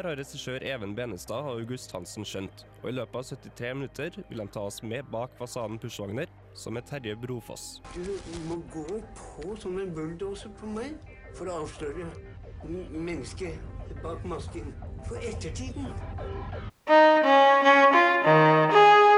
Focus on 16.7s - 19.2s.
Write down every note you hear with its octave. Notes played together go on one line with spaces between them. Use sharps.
D#4
C#4
C#4
F4
D#3
G#4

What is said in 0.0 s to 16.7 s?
har regissør Even Benestad og August Hansen skjønt, og i løpet av 73 minutter vil de ta oss med bak fasaden Pushwagner, som er Terje Brofoss. Du må gå på som en bulldoser på meg for å avsløre mennesket bak masken. For ettertiden.